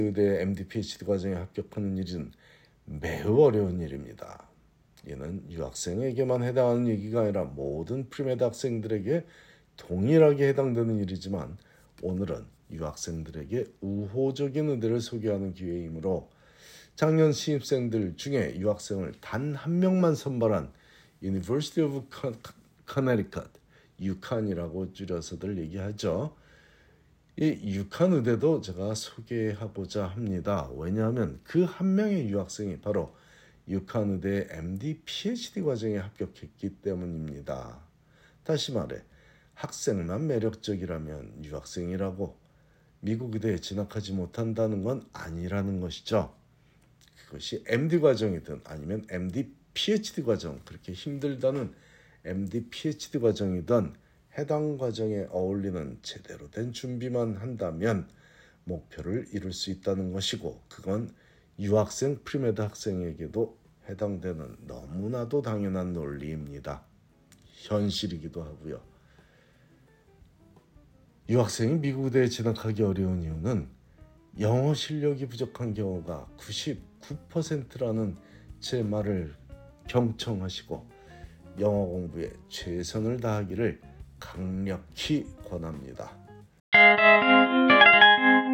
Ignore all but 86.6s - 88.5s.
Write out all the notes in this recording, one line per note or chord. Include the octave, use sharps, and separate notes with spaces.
G#3 F5
G#3 E5
C4 F5
F4
G#3 D5
G#5
F5
G#3
G#5
C4